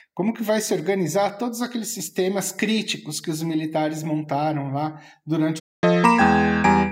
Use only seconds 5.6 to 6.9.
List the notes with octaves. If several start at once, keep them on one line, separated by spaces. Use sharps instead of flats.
F3 A4 D#5
A#3 A#5 B5 D6 E7
E2 G#3 G5 G#6
E2 G3 G#5 A#5 D7